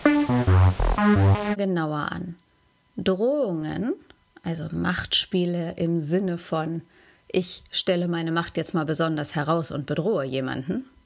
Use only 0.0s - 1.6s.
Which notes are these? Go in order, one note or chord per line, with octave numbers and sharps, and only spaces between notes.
D4
B2
F#2
E1
G#3
G2
G#3